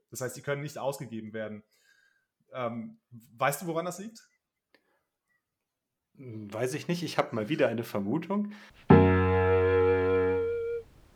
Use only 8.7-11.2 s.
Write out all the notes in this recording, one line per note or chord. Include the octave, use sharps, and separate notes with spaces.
F#2 A#4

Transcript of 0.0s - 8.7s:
Das heißt, die können nicht ausgegeben werden. Ähm, weißt du, woran das liegt? Weiß ich nicht. Ich habe mal wieder eine Vermutung.